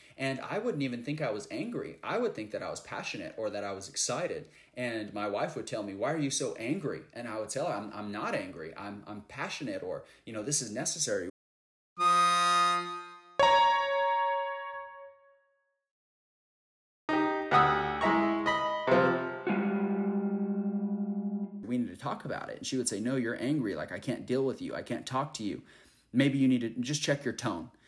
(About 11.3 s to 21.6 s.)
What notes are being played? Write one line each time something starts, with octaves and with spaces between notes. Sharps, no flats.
F3 D#6
C#5 A#5
D#4 G4
D2 G4 F#5 D#6 E6
G#3 E4 E5 A#5 C#6
D#5 B5
C3 F3
G3 G#3 F4 F#4